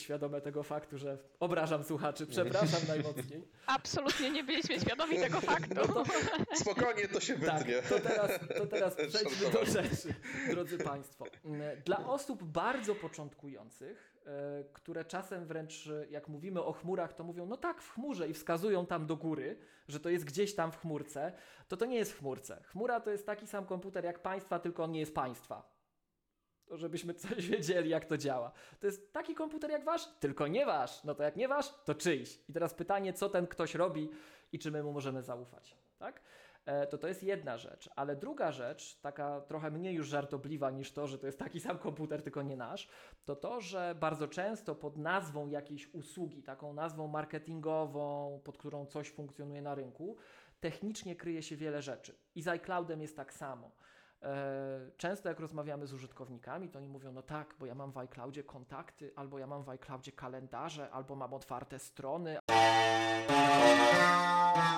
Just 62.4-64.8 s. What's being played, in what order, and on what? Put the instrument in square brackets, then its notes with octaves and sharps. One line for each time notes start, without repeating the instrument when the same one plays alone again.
[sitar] A2
C#3
C#3
A#2
A#2
F3
E3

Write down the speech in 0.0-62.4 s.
świadome tego faktu, że obrażam słuchaczy. Przepraszam najmocniej. Absolutnie nie byliśmy świadomi tego faktu. No to... Spokojnie, to się tak, wytnie. Tak, to teraz, to teraz przejdźmy do rzeczy, drodzy Państwo. Dla osób bardzo początkujących, e, które czasem wręcz, jak mówimy o chmurach, to mówią, no tak, w chmurze i wskazują tam do góry, że to jest gdzieś tam w chmurce, to to nie jest w chmurce. Chmura to jest taki sam komputer jak Państwa, tylko on nie jest Państwa żebyśmy coś wiedzieli, jak to działa. To jest taki komputer jak wasz, tylko nie wasz. No to jak nie wasz, to czyjś. I teraz pytanie, co ten ktoś robi i czy my mu możemy zaufać, tak? E, to to jest jedna rzecz. Ale druga rzecz, taka trochę mniej już żartobliwa niż to, że to jest taki sam komputer, tylko nie nasz, to to, że bardzo często pod nazwą jakiejś usługi, taką nazwą marketingową, pod którą coś funkcjonuje na rynku, technicznie kryje się wiele rzeczy. I z iCloudem jest tak samo. E, często jak rozmawiamy z użytkownikami, to oni mówią, no tak, bo ja mam w iCloudzie kontakty, albo ja mam w iCloudzie kalendarze, albo mam otwarte strony,